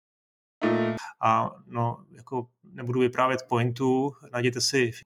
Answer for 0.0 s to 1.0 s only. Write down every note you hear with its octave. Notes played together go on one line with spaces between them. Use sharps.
A#2 A3 D#4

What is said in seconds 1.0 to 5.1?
a no, jako nebudu vyprávět pointu, najděte si